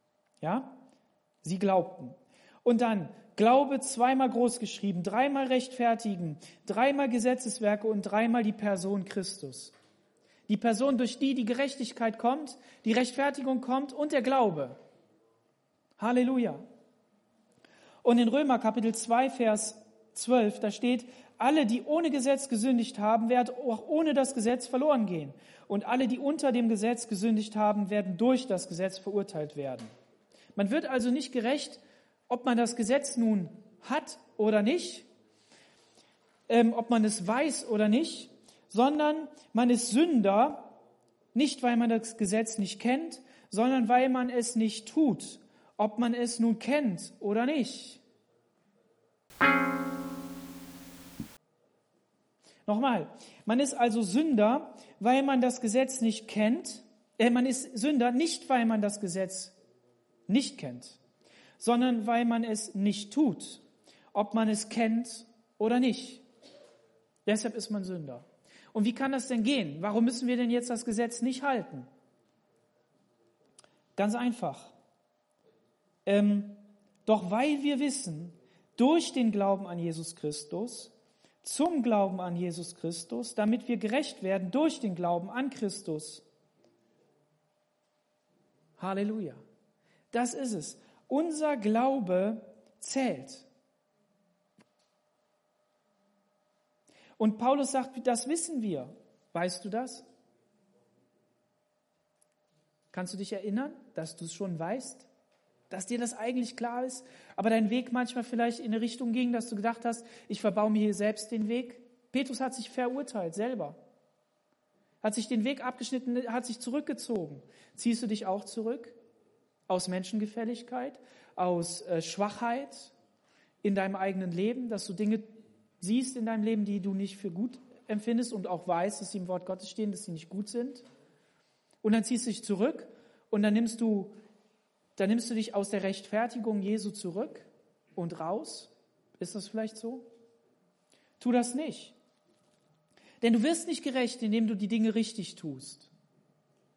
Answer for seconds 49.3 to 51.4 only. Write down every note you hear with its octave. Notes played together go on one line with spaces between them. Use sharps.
F3 C4 C#4 G#4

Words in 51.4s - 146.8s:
Nochmal, man ist also Sünder, weil man das Gesetz nicht kennt. Äh, man ist Sünder nicht, weil man das Gesetz nicht kennt, sondern weil man es nicht tut, ob man es kennt oder nicht. Deshalb ist man Sünder. Und wie kann das denn gehen? Warum müssen wir denn jetzt das Gesetz nicht halten? Ganz einfach. Ähm, Doch weil wir wissen, durch den Glauben an Jesus Christus, zum Glauben an Jesus Christus, damit wir gerecht werden durch den Glauben an Christus. Halleluja. Das ist es. Unser Glaube zählt. Und Paulus sagt, das wissen wir. Weißt du das? Kannst du dich erinnern, dass du es schon weißt? Dass dir das eigentlich klar ist, aber dein Weg manchmal vielleicht in eine Richtung ging, dass du gedacht hast, ich verbaue mir hier selbst den Weg? Petrus hat sich verurteilt, selber. Hat sich den Weg abgeschnitten, hat sich zurückgezogen. Ziehst du dich auch zurück? Aus Menschengefälligkeit, aus äh, Schwachheit in deinem eigenen Leben, dass du Dinge siehst in deinem Leben, die du nicht für gut empfindest und auch weißt, dass sie im Wort Gottes stehen, dass sie nicht gut sind. Und dann ziehst du dich zurück und dann nimmst du, dann nimmst du dich aus der Rechtfertigung Jesu zurück und raus. Ist das vielleicht so? Tu das nicht. Denn du wirst nicht gerecht, indem du die Dinge richtig tust